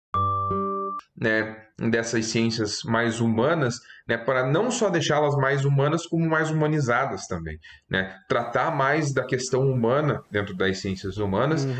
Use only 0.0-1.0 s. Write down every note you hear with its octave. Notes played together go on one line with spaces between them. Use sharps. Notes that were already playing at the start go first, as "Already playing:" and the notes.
G2 D6
G3